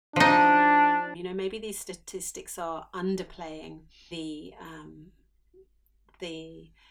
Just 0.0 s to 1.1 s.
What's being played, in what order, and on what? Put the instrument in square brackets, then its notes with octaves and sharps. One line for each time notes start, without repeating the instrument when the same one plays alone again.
[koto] F3 D#4 [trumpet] D4